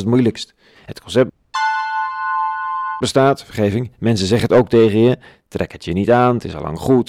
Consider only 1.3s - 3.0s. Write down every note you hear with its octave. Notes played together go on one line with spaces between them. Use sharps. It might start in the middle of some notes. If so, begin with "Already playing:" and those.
A5 C6 F#6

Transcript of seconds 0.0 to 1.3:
het moeilijkst. Het concept